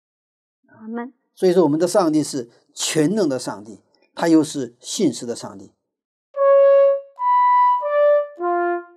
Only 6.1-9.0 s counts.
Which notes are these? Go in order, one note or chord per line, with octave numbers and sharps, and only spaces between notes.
C#5
B5
D5
F4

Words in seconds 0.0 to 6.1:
阿门。所以说，我们的上帝是全能的上帝，他又是信实的上帝。